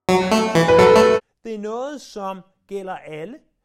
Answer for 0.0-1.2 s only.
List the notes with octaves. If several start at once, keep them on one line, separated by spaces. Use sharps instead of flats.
F#3
A3
E3
B4
F#3 A4
A3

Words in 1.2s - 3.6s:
Det er noget, som gælder alle.